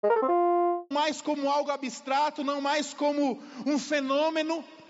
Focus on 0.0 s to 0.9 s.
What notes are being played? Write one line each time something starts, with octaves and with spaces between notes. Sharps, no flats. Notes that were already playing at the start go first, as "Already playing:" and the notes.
G#3
A#4
A4
C4
F4